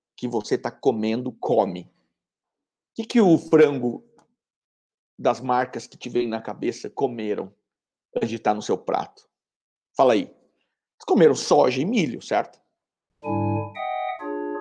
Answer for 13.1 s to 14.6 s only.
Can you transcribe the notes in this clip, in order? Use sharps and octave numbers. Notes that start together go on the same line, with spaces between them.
G#2 D3 G3 D4 E4 G#5
D#5 E5 F#5 G5 D#6
D4 F4 G#4 C#5